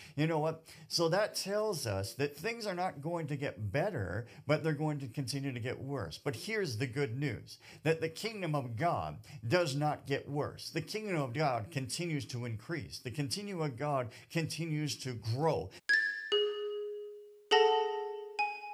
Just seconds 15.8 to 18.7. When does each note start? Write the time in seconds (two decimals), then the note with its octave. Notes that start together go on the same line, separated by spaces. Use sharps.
15.89 G#6 A6
16.32 G#4
17.51 G#4 A4 F#5 A5 A#6
18.39 G#5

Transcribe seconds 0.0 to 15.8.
You know what? So that tells us that things are not going to get better, but they're going to continue to get worse. But here's the good news that the kingdom of God does not get worse. The kingdom of God continues to increase. The kingdom of God continues to grow.